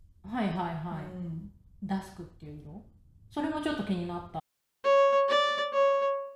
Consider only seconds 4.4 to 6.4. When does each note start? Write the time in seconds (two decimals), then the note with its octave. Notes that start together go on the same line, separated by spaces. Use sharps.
4.84 C#5
5.28 D5
5.73 C#5